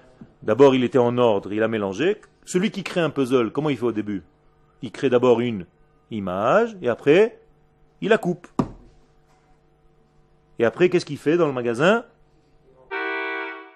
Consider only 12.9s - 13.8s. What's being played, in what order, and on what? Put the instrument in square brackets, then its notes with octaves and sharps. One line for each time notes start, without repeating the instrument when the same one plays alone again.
[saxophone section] E4 F#4 G4 A#4